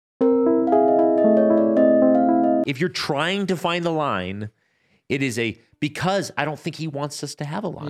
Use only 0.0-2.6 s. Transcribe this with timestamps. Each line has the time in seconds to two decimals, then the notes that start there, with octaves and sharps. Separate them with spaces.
0.21 C4 A#4
0.46 E4
0.67 F5
0.72 G#4 E5
0.88 D#5
0.98 E4 E5
1.18 D#5
1.24 A3
1.37 C#5
1.50 E4
1.57 D5
1.77 C4 D#5
2.02 C4
2.15 F5
2.29 E4
2.44 D#5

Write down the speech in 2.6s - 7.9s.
If you're trying to find the line, it is a because I don't think he wants us to have a line.